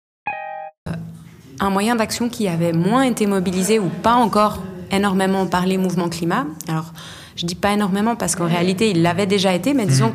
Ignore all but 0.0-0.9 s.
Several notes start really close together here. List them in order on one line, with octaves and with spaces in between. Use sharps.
G#5 G5 D#5